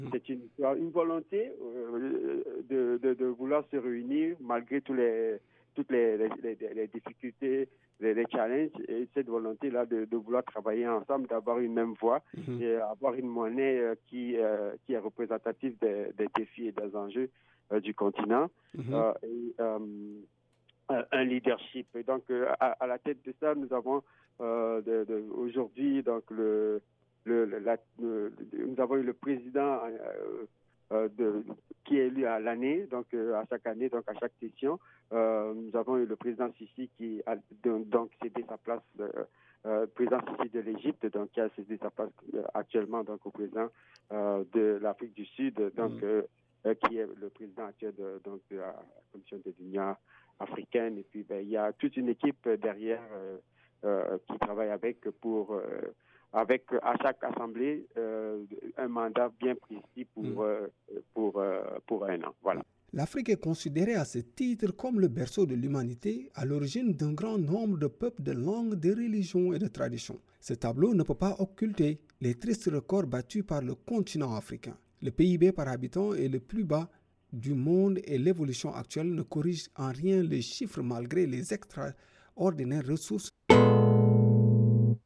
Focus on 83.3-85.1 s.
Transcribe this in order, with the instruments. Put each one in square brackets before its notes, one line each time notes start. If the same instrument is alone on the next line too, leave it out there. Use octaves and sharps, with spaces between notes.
[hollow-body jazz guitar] A#2 G#3 B3 A4